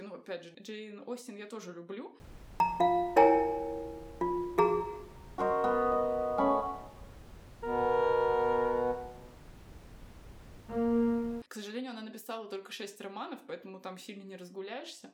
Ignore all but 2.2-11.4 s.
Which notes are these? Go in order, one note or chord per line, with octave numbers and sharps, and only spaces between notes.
A#5
F4 F5
E4 A#4 C#5 G5 G#5 A#5
F4
F#4 G#4 A#5
F#4 A#4 C5 D#5
B3
D#5
A3 C#4 G#5 B5
B2 B3 A#4
A#3